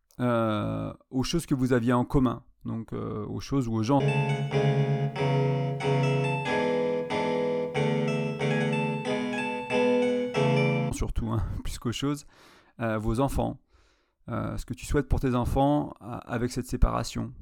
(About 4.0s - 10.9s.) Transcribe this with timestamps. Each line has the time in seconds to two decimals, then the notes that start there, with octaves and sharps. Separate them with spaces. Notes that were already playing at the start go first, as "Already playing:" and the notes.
Already playing: D2 C#3 G#3
4.08 A5
4.29 F#5
4.51 D2 C#3 G#3
5.16 E2 C#3 F#3
5.80 E2 C#3 F#3 F#5
6.03 E5
6.24 A5
6.45 G#2 E3 B3 D4 G#5
7.10 G#2 E3 B3 D4
7.75 E2 D3 A3 F#5
8.08 E5
8.40 E2 D3 A3 F#5
8.51 G#5
8.61 F#5
8.73 A5
9.05 B2 G#3 B3 B5
9.33 G#5
9.38 A5
9.70 B2 G#3 B3 A5
10.02 F#5
10.34 E2 C#3 E3 A3 E5
10.57 D5